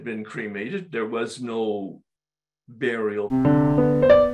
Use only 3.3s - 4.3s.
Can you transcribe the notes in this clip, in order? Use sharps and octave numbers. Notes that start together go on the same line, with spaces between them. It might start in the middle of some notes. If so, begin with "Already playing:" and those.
Already playing: C3
D3
B3
C5
D5